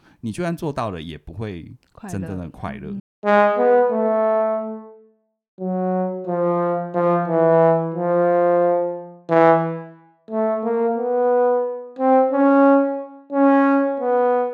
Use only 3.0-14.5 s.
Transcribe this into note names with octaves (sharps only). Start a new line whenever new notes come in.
G#3
B3
A3
F#3
F3
F3
E3
F3
E3
A3
A#3
B3
C4
C#4
C#4
B3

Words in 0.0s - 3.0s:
你就算做到了，也不会真正的快乐。